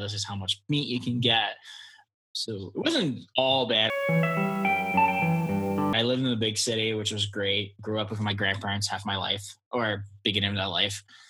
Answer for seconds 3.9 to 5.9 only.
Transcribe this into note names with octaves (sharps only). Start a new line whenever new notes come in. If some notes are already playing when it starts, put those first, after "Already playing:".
Already playing: C#5
E3
E5
G3
F#2 G5
F#2 A5
G5
E3
G2
D3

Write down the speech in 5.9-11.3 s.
I lived in the big city, which was great. Grew up with my grandparents half my life, or beginning of that life.